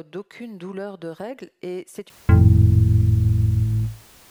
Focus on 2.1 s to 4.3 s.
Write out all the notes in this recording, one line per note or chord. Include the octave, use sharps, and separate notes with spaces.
G#1 F2 A2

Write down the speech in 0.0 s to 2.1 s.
d'aucune douleur de règle et c'est